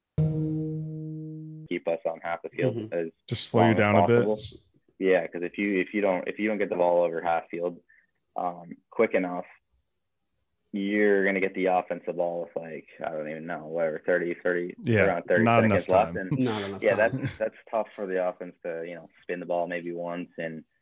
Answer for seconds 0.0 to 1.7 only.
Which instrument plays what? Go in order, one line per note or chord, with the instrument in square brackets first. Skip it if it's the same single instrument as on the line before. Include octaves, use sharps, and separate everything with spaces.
[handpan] D#3